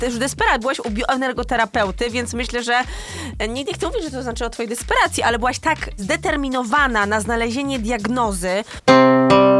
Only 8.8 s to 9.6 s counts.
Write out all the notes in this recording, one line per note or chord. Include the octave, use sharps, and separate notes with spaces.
C3 C4
G3